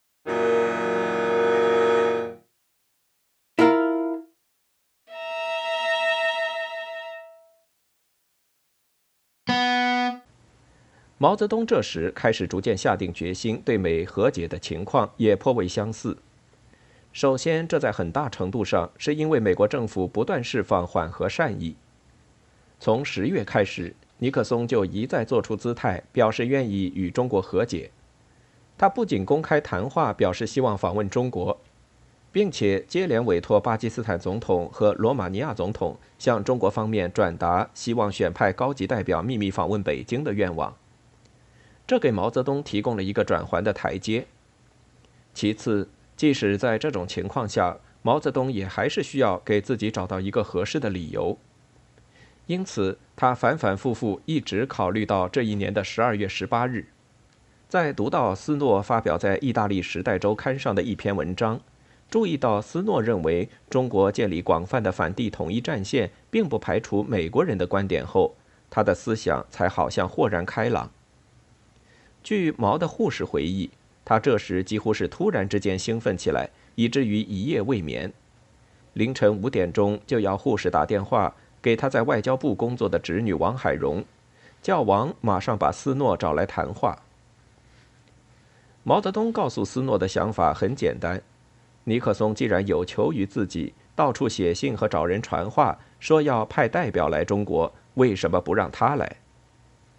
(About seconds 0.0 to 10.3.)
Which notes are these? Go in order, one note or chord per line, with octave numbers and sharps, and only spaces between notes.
F#2 A#2 D#3 E3 F#3
E4 F4 A#4 F5
E5 A#5
B3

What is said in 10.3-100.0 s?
毛泽东这时开始逐渐下定决心，对美和解的情况也颇为相似。首先，这在很大程度上是因为美国政府不断释放缓和善意。从十月开始，尼克松就一再做出姿态，表示愿意与中国和解。他不仅公开谈话，表示希望访问中国，并且接连委托巴基斯坦总统和罗马尼亚总统向中国方面转达希望选派高级代表秘密访问北京的愿望。这给毛泽东提供了一个转圜的台阶。其次，即使在这种情况下，毛泽东也还是需要给自己找到一个合适的理由。因此，他反反复复一直考虑到这一年的十二月十八日。在读到斯诺发表在意大利《时代周刊》上的一篇文章，注意到斯诺认为中国建立广泛的反帝统一战线，并不排除美国人的观点后，他的思想才好像豁然开朗。据毛的护士回忆，他这时几乎是突然之间兴奋起来，以至于一夜未眠。凌晨五点钟就要护士打电话给他在外交部工作的侄女王海荣，叫王马上把斯诺找来谈话。毛泽东告诉斯诺的想法很简单：尼克松既然有求于自己，到处写信和找人传话，说要派代表来中国，为什么不让他来？